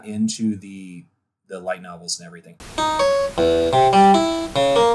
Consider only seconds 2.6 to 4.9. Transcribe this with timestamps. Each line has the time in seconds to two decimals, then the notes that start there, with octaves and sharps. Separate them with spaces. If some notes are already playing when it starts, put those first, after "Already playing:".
2.78 D#4
3.00 C#5
3.38 E2
3.73 C3
3.93 G3
4.14 E4
4.56 C#3
4.76 A#3